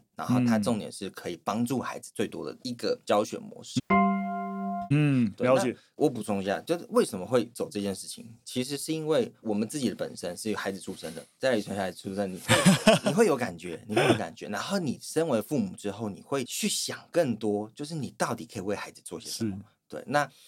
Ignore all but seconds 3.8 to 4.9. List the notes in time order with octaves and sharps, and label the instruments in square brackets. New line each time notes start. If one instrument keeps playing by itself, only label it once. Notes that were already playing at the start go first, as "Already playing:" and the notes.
[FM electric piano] G3 [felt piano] F5 C6 C7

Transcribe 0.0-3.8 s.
然后，他重点是可以帮助孩子最多的一个教学模式。